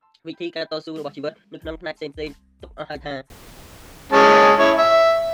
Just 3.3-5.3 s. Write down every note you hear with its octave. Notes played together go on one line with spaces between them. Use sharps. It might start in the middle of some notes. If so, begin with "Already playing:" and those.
G#3 C#4 A5
E4 C#5
E5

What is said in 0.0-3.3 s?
វិធីការតស៊ូរបស់ជីវិតនៅក្នុងផ្នែកផ្សេងៗ ទុកអស់ហើយថា